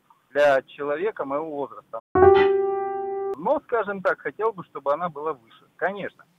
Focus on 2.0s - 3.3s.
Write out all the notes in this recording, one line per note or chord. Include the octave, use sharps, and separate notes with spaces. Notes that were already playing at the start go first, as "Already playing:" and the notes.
F#4
G4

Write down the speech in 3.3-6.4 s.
Но, скажем так, хотел бы, чтобы она была выше. Конечно.